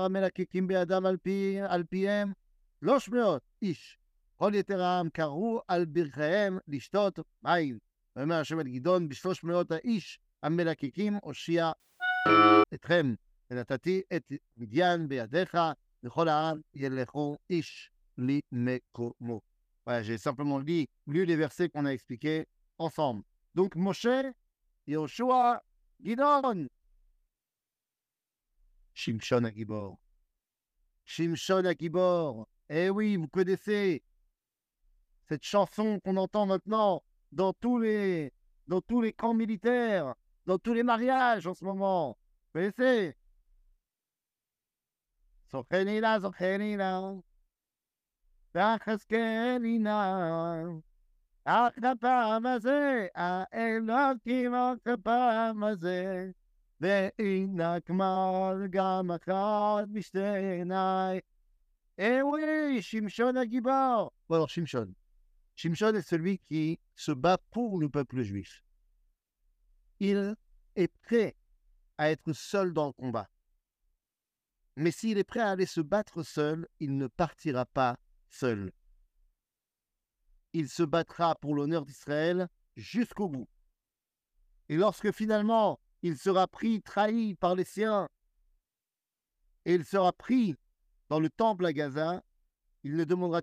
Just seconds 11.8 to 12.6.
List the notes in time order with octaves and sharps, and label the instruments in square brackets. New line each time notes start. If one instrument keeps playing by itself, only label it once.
[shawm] F#5
[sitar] G#2 [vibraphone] E4 G#4 C5 [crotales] E6 D7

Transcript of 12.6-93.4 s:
אתכם. ונתתי את מדיין בידיך, וכל העם ילכו איש למקומו. Voilà, j'ai simplement lu, lu les versets qu'on a expliqués ensemble. Donc Moshe, Yoshua, Gidon, Shimshon Agibor. Shimshon Agibor. Eh oui, vous connaissez cette chanson qu'on entend maintenant dans tous les, dans tous les camps militaires, dans tous les mariages en ce moment. Vous connaissez Sochenina, Sochenina. והחזקאלינה, אך הפעם הזה, האלוקים אך הפעם הזה, וינקמה גם אחת משתי עיניי. Eh oui, Shimshon Agibor. Bon alors Shimshon. Shimshon est celui qui se bat pour le peuple juif. Il est prêt à être seul dans le combat. Mais s'il est prêt à aller se battre seul, il ne partira pas seul. Il se battra pour l'honneur d'Israël jusqu'au bout. Et lorsque finalement il sera pris, trahi par les siens, et il sera pris dans le temple à Gaza, il ne demandera